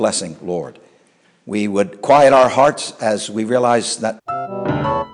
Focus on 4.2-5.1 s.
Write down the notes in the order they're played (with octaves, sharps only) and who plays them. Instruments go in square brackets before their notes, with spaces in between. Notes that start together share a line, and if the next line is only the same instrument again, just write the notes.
[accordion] C3 F5 [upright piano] E6
[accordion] B2 G3
[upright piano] F1 D2
[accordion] E2 C#5 A5 [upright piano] B5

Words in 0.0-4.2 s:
blessing, Lord we would quiet our hearts as we realize that